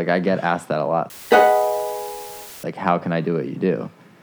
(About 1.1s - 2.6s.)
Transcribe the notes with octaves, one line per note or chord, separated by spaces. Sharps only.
G#4 B4 D#5 F#5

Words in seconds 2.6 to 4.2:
Like, how can I do what you do?